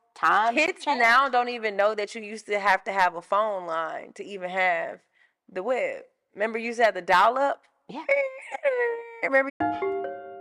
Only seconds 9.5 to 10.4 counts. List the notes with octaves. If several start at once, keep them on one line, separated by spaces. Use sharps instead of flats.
D#4 F5
G4
C#5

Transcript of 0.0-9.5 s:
times have Kids changed. now don't even know that you used to have to have a phone line to even have the web. Remember, you used to have the dial up. Yeah. Remember,